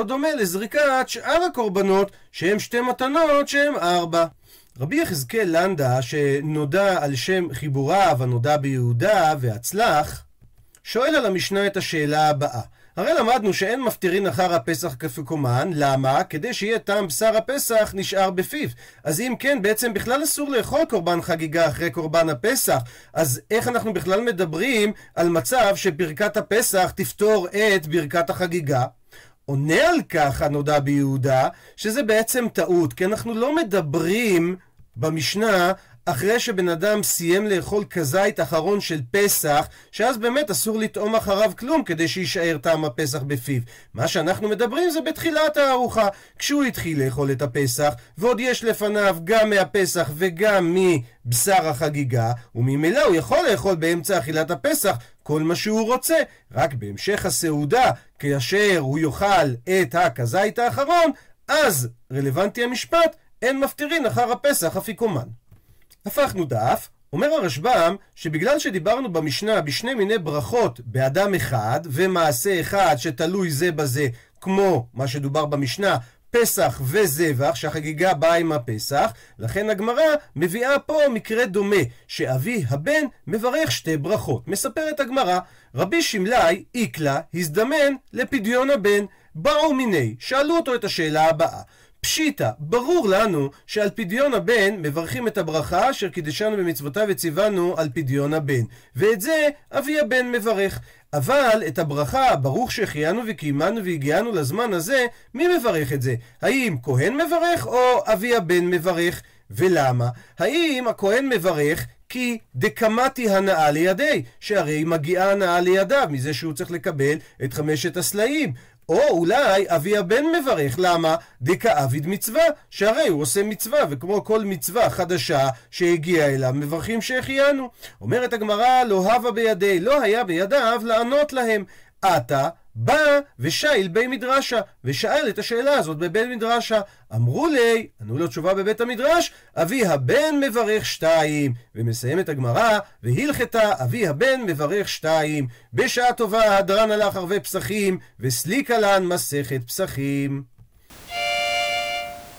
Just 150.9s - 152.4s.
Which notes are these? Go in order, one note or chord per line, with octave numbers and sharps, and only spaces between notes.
D5 F5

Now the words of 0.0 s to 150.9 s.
דומה לזריקת שאר הקורבנות, שהם שתי מתנות שהם ארבע. רבי יחזקאל לנדה, שנודע על שם חיבוריו הנודע ביהודה והצלח, שואל על המשנה את השאלה הבאה: הרי למדנו שאין מפטירין אחר הפסח כפקומן, למה? כדי שיהיה טעם בשר הפסח נשאר בפיו. אז אם כן, בעצם בכלל אסור לאכול קורבן חגיגה אחרי קורבן הפסח. אז איך אנחנו בכלל מדברים על מצב שברכת הפסח תפתור את ברכת החגיגה? עונה על כך הנודע ביהודה, שזה בעצם טעות, כי אנחנו לא מדברים במשנה אחרי שבן אדם סיים לאכול כזית אחרון של פסח, שאז באמת אסור לטעום אחריו כלום כדי שיישאר טעם הפסח בפיו. מה שאנחנו מדברים זה בתחילת הארוחה, כשהוא התחיל לאכול את הפסח, ועוד יש לפניו גם מהפסח וגם מבשר החגיגה, וממילא הוא יכול לאכול באמצע אכילת הפסח כל מה שהוא רוצה, רק בהמשך הסעודה, כאשר הוא יאכל את הכזית האחרון, אז רלוונטי המשפט, אין מפטירין אחר הפסח אפיקומן. הפכנו דף, אומר הרשב"ם שבגלל שדיברנו במשנה בשני מיני ברכות באדם אחד ומעשה אחד שתלוי זה בזה כמו מה שדובר במשנה פסח וזבח, שהחגיגה באה עם הפסח, לכן הגמרא מביאה פה מקרה דומה, שאבי הבן מברך שתי ברכות. מספרת הגמרא, רבי שמלאי איקלה הזדמן לפדיון הבן, באו מיני, שאלו אותו את השאלה הבאה. פשיטא, ברור לנו שעל פדיון הבן מברכים את הברכה אשר קידשנו במצוותיו וציוונו על פדיון הבן. ואת זה אבי הבן מברך. אבל את הברכה, ברוך שהחיינו וקיימנו והגיענו לזמן הזה, מי מברך את זה? האם כהן מברך או אבי הבן מברך? ולמה? האם הכהן מברך כי דקמתי הנאה לידי, שהרי מגיעה הנאה לידיו מזה שהוא צריך לקבל את חמשת הסלעים. או אולי אבי הבן מברך, למה? דכאביד מצווה, שהרי הוא עושה מצווה, וכמו כל מצווה חדשה שהגיעה אליו, מברכים שהחיינו. אומרת הגמרא, לא הווה בידי, לא היה בידיו לענות להם. עתה בא ושאל בי מדרשה, ושאל את השאלה הזאת בבית מדרשה. אמרו לי, ענו לו תשובה בבית המדרש, אבי הבן מברך שתיים. ומסיימת הגמרא, והלכתה אבי הבן מברך שתיים. בשעה טובה הדרן הלך ערבי פסחים, וסליקה לן מסכת פסחים.